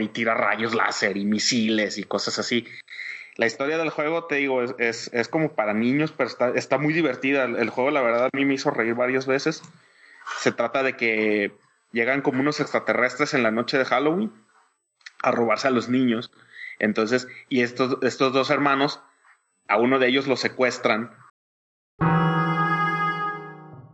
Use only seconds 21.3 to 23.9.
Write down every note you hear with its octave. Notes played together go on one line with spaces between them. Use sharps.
D#3 E3 F#3 G#4 B4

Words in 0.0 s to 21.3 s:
y tira rayos láser y misiles y cosas así. La historia del juego, te digo, es, es, como para niños, pero está, está muy divertida. El, el, juego, la verdad, a mí me hizo reír varias veces. Se trata de que llegan como unos extraterrestres en la noche de Halloween a robarse a los niños. Entonces, y estos, estos dos hermanos, a uno de ellos lo secuestran.